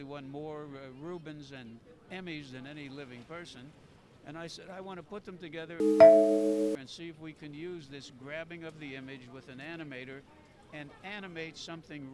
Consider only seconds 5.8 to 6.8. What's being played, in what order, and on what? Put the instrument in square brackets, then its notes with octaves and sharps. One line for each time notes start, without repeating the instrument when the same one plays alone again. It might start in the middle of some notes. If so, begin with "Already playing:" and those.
Already playing: [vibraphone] G#3 D#4 A4
[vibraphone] C#5 [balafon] E5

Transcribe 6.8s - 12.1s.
and see if we can use this grabbing of the image with an animator and animate something